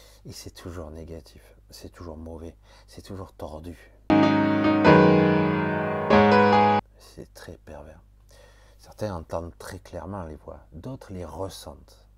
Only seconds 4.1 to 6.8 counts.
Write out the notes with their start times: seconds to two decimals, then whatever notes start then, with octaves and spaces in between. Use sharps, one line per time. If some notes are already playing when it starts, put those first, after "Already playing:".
Already playing: G#2 D#3 F#3 C#4 D#4 F#4
4.23 D#4
4.64 D#4
4.85 F#2 D#3 G#3 B4
6.10 G#2 G#3 C#5
6.31 B4
6.52 G#4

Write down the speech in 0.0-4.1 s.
Et c'est toujours négatif, c'est toujours mauvais, c'est toujours tordu,